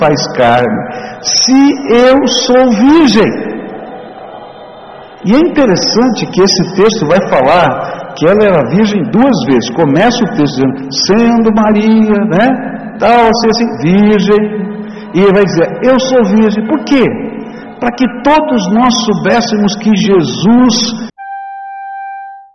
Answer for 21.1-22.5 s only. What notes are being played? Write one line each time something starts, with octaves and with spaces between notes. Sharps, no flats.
G5